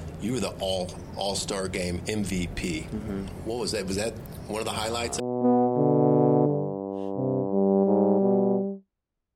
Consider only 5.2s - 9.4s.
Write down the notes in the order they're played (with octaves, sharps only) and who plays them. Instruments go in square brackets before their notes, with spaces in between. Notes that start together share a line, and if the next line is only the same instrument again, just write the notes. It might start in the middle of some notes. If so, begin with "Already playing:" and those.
Already playing: [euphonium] B2
[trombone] B3
D3
[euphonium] G2
[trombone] C3
G3
[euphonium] G#2
B2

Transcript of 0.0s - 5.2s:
You were the All All Star Game MVP. What was that? Was that one of the highlights?